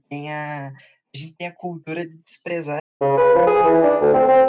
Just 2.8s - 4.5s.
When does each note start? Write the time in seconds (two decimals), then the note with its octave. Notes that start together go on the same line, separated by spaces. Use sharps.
3.01 C#3
3.17 B4
3.35 F3
3.47 G#4
3.64 E3
3.83 D4
4.01 D2
4.13 C4
4.28 C4